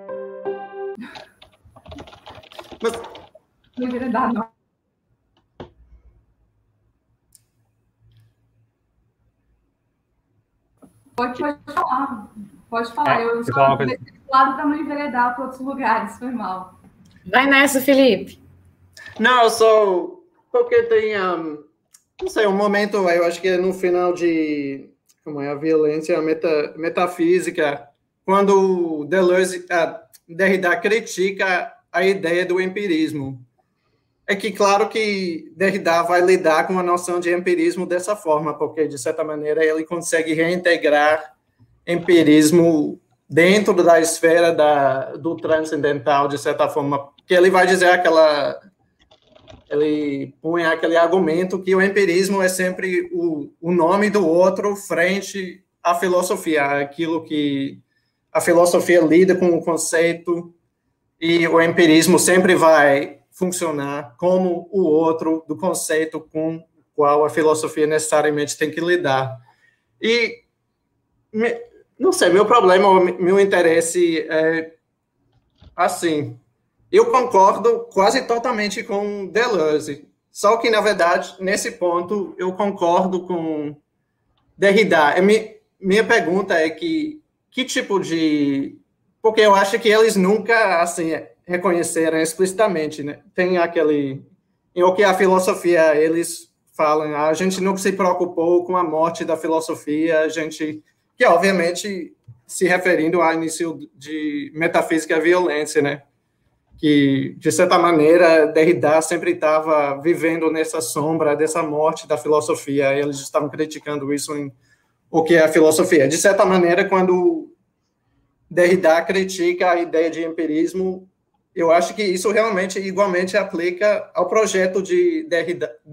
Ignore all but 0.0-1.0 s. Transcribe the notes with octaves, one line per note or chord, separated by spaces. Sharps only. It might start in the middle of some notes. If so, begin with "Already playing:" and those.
Already playing: G3
C5
G4